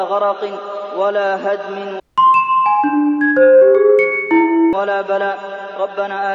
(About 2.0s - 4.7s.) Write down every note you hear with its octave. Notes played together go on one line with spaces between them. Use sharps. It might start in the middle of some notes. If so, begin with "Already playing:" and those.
C6
E7
G#5
D4
G#6
C5
G4
G#4
C#7
E4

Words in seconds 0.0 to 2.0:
غرق ولا هدم